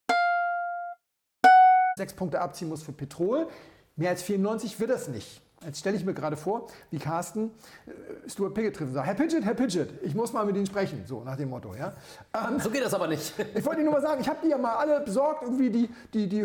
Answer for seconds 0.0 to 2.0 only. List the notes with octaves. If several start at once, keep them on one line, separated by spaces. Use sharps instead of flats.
F5
F#5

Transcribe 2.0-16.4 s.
6 Punkte abziehen musst für Petrol, Mehr als 94 wird das nicht. Jetzt stelle ich mir gerade vor, wie Carsten äh, Stuart Piggott trifft und sagt, Herr Pidgett, Herr Pidgett, ich muss mal mit Ihnen sprechen. So nach dem Motto. Ja? Ähm, so geht das aber nicht. Ich wollte Ihnen nur mal sagen, ich habe die ja mal alle besorgt, irgendwie die, die, die